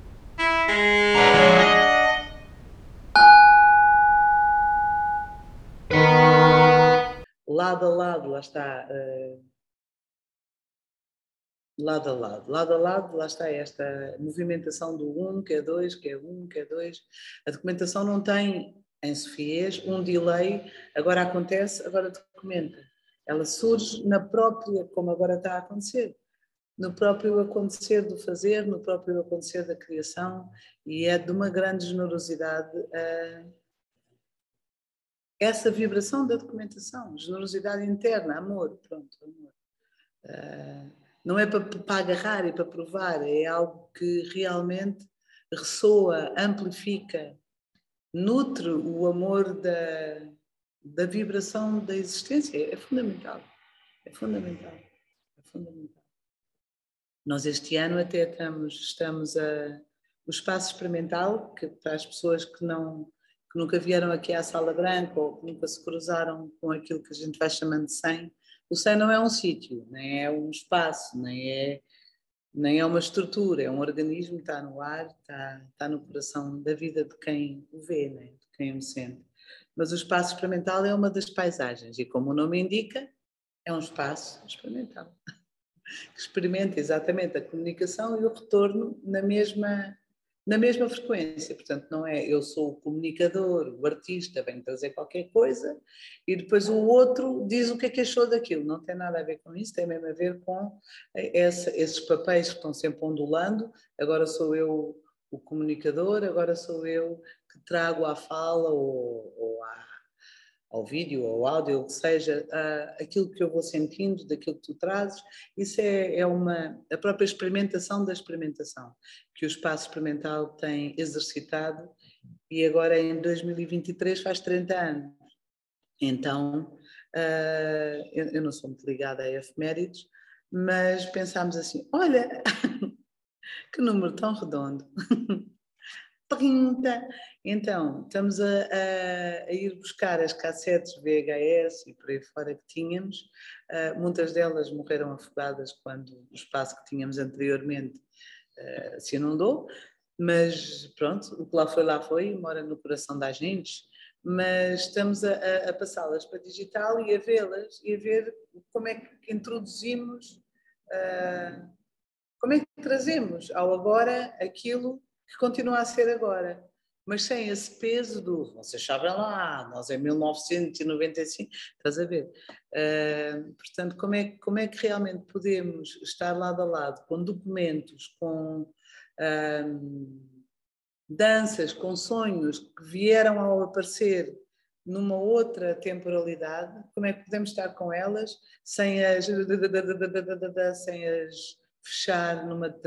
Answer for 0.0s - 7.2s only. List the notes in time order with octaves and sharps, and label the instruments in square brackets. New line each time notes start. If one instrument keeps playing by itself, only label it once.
[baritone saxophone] E4
G#3
[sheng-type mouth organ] D4 F#5 [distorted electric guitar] B4 A#5
[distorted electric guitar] F3 C#5
D#5
[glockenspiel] G#5 F#6
[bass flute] D#3 [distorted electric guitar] B4 F#5